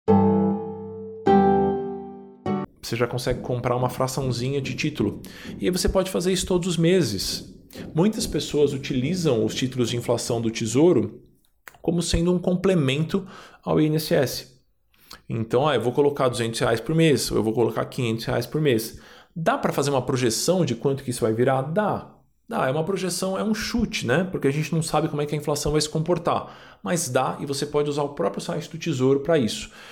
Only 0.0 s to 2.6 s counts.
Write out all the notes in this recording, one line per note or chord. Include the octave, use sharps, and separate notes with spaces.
G2 E3 G3 A4
E2 D3 G3 G4
D3 G3 F#4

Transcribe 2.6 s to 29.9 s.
você já consegue comprar uma fraçãozinha de título. E aí você pode fazer isso todos os meses. Muitas pessoas utilizam os títulos de inflação do Tesouro como sendo um complemento ao INSS. Então, ah, eu vou colocar 200 reais por mês, ou eu vou colocar 500 reais por mês. Dá para fazer uma projeção de quanto que isso vai virar? Dá. Dá, é uma projeção, é um chute, né? Porque a gente não sabe como é que a inflação vai se comportar. Mas dá e você pode usar o próprio site do Tesouro para isso.